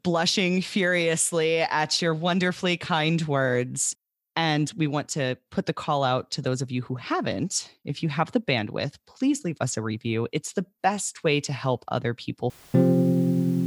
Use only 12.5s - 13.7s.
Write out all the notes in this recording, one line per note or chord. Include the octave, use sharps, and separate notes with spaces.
C3 F3 C4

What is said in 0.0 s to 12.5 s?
blushing furiously at your wonderfully kind words. And we want to put the call out to those of you who haven't. If you have the bandwidth, please leave us a review. It's the best way to help other people